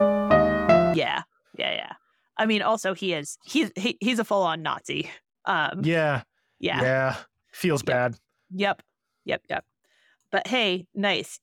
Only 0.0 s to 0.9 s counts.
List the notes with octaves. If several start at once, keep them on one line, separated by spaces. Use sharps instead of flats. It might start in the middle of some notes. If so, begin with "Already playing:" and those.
Already playing: G#3 D5
D#2 D#5
F3 E5